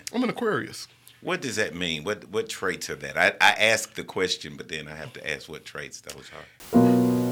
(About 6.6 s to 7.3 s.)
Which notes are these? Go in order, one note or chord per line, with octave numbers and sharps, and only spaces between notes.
B2 F#3 B3 F4 A#4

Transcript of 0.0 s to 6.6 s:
I'm an Aquarius. What does that mean? What what traits are that? I, I asked the question, but then I have to ask what traits those are.